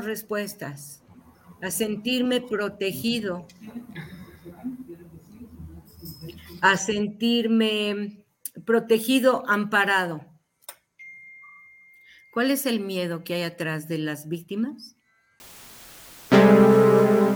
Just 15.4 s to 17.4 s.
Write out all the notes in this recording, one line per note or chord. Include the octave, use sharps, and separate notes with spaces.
C3 G3 G#3 A4